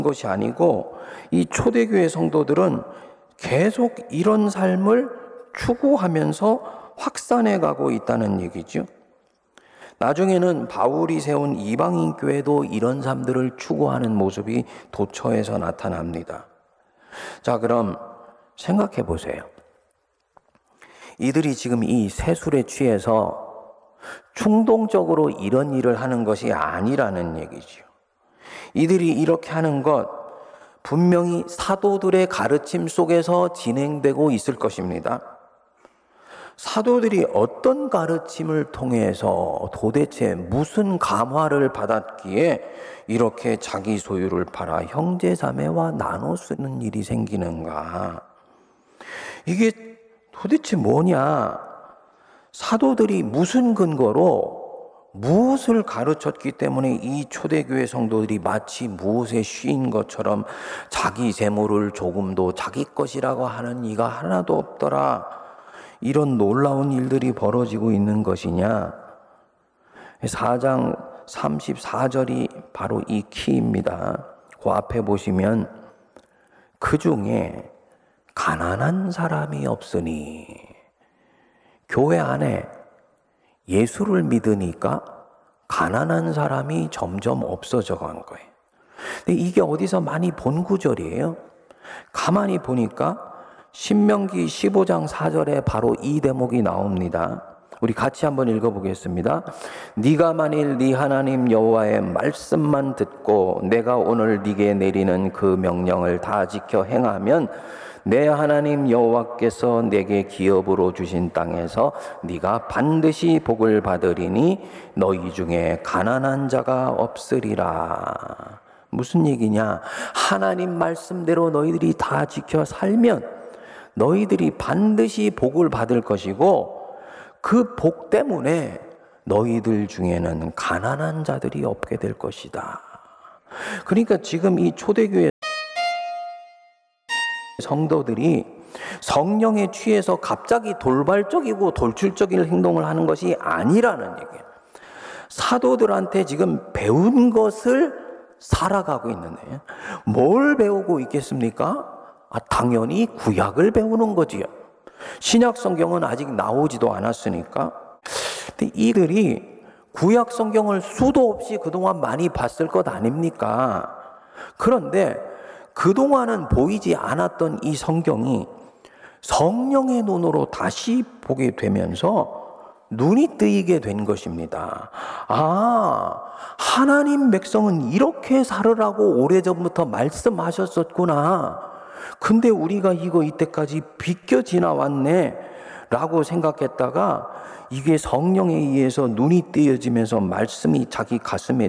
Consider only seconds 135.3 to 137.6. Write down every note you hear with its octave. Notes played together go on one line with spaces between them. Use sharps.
D#5
F5
A#5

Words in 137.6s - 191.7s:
성도들이 성령에 취해서 갑자기 돌발적이고 돌출적인 행동을 하는 것이 아니라는 얘기예요. 사도들한테 지금 배운 것을 살아가고 있는데 뭘 배우고 있겠습니까? 아, 당연히 구약을 배우는 거지요. 신약 성경은 아직 나오지도 않았으니까. 근데 이들이 구약 성경을 수도 없이 그동안 많이 봤을 것 아닙니까? 그런데 그동안은 보이지 않았던 이 성경이 성령의 눈으로 다시 보게 되면서 눈이 뜨이게 된 것입니다. 아, 하나님 백성은 이렇게 살으라고 오래전부터 말씀하셨었구나. 근데 우리가 이거 이때까지 비껴 지나왔네. 라고 생각했다가 이게 성령에 의해서 눈이 띄어지면서 말씀이 자기 가슴에